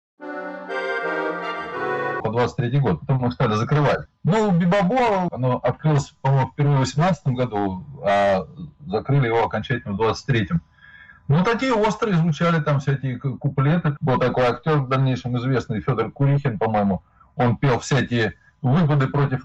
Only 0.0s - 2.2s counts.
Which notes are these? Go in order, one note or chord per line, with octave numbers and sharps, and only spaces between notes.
F#3 C4 D4
G4 A#4 C5 F5 G6
E3 F3 D#4 G4 A#4
A4 E5 F5 A#5 D6 F6
D#2 G6
A2 C#3 C4 F#4 B4